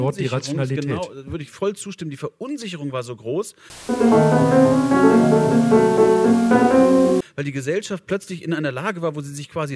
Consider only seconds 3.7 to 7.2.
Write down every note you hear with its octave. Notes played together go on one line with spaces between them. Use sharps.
B3
A#3
D#3 A3
B3
C3
C4
C3
C#4
F#3 C#4
A3
A#3
D#3
A3
C3
A#3
F#3 A3
F#3 A3
B2 A#3
B2 B3
B3
C4
F#3
C4
F#3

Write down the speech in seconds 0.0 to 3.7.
dort die Rationalität. Genau, würde ich voll zustimmen. Die Verunsicherung war so groß,